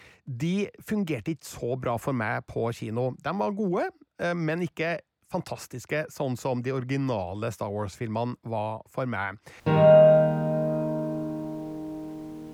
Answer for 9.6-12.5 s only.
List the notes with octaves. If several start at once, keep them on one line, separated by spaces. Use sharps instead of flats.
D#3 G3 G#3 A#3 D#4